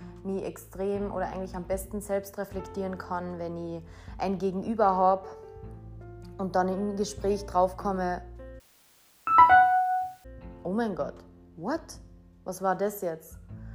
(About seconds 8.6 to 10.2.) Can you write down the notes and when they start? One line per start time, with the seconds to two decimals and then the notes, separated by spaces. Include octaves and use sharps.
9.27 E6
9.38 B5
9.50 F#5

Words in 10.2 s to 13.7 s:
oh mein Gott, what? Was war das jetzt?